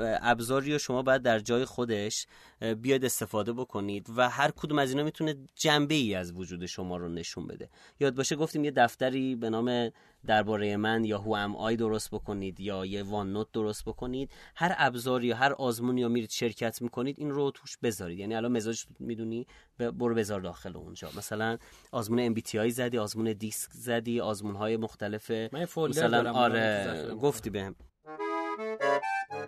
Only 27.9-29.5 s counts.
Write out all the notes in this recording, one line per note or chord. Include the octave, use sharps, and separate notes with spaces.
D#3
E4 G#4
A3 A4
C#3 A3 C#5 D5 F5 B5
G5 A5
G#2 D3 G#5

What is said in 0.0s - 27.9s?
ابزاری رو شما باید در جای خودش بیاد استفاده بکنید و هر کدوم از اینا می‌تونه جنبه ای از وجود شما رو نشون بده. یاد باشه گفتیم یه دفتری به نام درباره من یا Who Am I درست بکنید یا یه OneNote درست بکنید. هر ابزاری یا هر آزمونی یا میرید شرکت می‌کنید این رو توش بذارید. یعنی الان مزاج می‌دونی برو بذار داخل اونجا. مثلا آزمون MBTI زدی آزمون دیسک زدی آزمون های مختلف مثلا آره گفتی بهم.